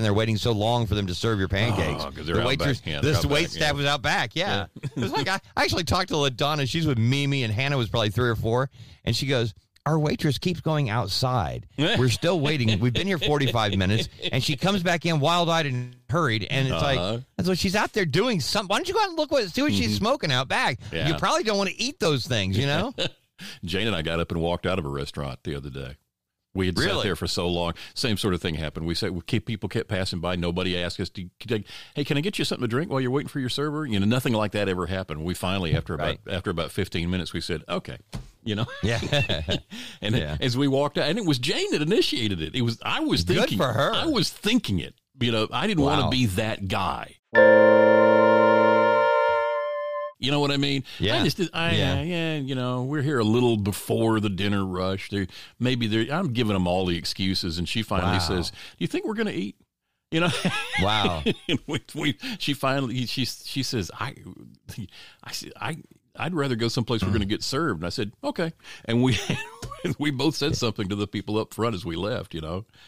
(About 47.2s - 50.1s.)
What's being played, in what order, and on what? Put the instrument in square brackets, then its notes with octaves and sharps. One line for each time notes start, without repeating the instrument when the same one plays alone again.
[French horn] A2 [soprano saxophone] A#4 [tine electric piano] C5 A6 [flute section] D5 C6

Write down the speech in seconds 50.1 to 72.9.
You know what I mean? Yeah. I just, I, Yeah. yeah. yeah, you know, we're here a little before the dinner rush. There, maybe there. I'm giving them all the excuses, and she finally Wow. says, "Do you think we're going to eat?" You know, Wow. and we, we, she finally she she says, "I, I, I, I'd rather go someplace we're mm. going to get served." And I said, "Okay," and we. We both said something to the people up front as we left, you know.